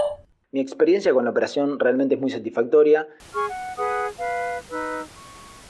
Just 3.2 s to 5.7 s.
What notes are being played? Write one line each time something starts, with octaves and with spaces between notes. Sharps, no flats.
G#4 C#6 F6
F#5
G#4 B4 F#5 D#6
B4 F5
D#4 B4 E6
C#6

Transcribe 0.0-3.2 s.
Mi experiencia con la operación realmente es muy satisfactoria.